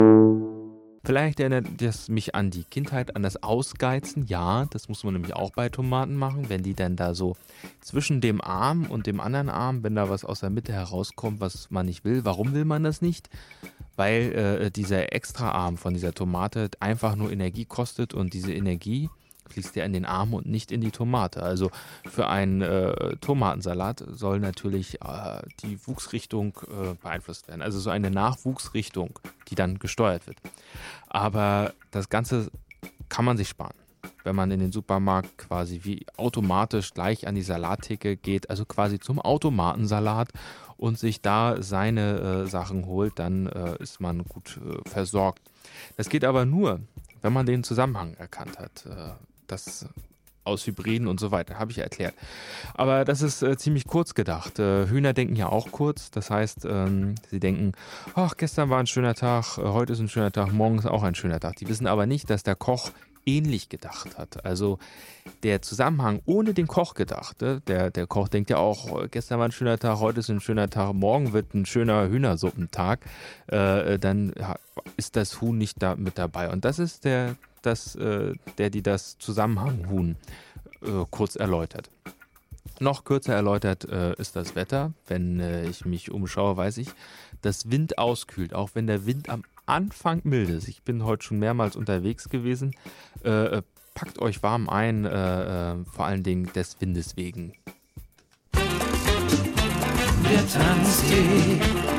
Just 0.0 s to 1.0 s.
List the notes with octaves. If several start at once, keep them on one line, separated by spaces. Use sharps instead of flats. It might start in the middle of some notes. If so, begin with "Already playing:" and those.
Already playing: A2